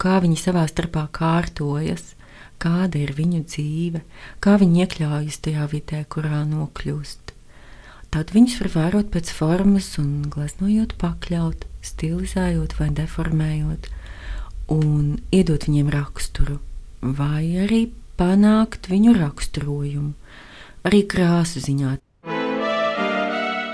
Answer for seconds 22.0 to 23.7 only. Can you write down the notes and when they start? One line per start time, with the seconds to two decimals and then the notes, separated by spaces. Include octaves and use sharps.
22.26 E3 A3 C4 A4 B4
22.61 D5 E5
22.95 G3 A#3 D4 D#5 F5
23.30 E5 F#5